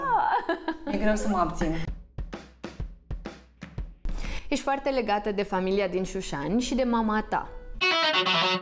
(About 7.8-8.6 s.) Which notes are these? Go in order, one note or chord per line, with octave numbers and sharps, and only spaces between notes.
F#4
E4
D#4
F#3
F#3
E3
F#3